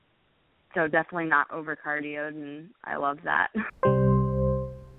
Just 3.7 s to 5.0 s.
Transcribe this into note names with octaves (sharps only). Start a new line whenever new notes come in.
C2 G3 C5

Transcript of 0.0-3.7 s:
so definitely not over cardioed, and I love that